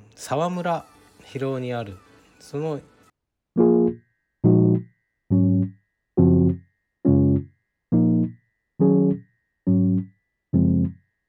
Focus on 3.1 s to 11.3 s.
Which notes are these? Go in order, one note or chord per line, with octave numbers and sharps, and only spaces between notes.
F3 A#3 F4 G#4
A#2 F3 G#3 D#4 F#4
G#2 F#3 C#4
F#2 C#3 F3 C4 F#4
F#2 C#3 G#3 C#4 F4
A#2 F3 A#3 D#4
D#3 F#3 C#4 G#4
G#2 F#3 C#4
F#2 C#3 F3 G#3 C4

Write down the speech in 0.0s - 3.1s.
沢村広尾にあるその